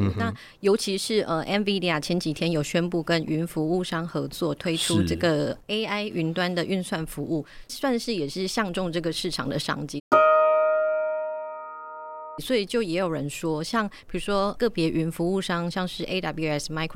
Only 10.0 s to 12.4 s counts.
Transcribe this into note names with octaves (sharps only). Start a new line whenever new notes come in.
A#4 D#5